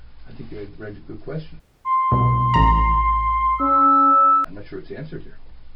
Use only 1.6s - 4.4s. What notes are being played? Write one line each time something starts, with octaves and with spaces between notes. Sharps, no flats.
C6
C2 B2
A1 A#5
C#4 E6